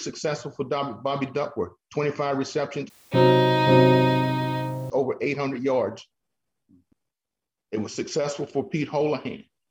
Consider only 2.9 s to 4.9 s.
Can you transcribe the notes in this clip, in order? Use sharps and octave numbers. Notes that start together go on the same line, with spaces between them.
C3 F#3 C4 D#4
C3 F#3 C4